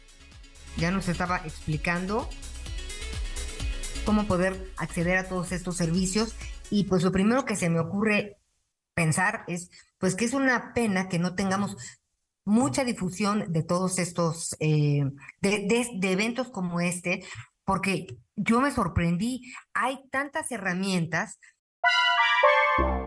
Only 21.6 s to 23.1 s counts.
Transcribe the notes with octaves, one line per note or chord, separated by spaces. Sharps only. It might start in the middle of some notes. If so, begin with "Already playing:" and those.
F5 B5 F6 F#6
A#5 B5 D6 G#6
C5 D5 A5 C6 C#6
C2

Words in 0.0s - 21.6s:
ya nos estaba explicando cómo poder acceder a todos estos servicios y pues lo primero que se me ocurre pensar es pues que es una pena que no tengamos mucha difusión de todos estos, eh, de, eventos como este, porque yo me sorprendí, hay tantas herramientas